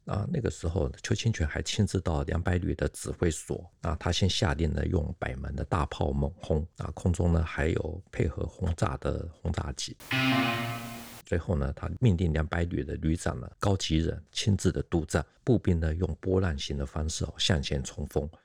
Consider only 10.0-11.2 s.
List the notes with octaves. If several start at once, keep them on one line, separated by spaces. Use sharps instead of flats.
C3
A#2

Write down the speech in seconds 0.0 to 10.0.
啊，那个时候邱清泉还亲自到两百旅的指挥所，啊，他先下令呢用百门的大炮猛轰，啊，空中呢还有配合轰炸的轰炸机。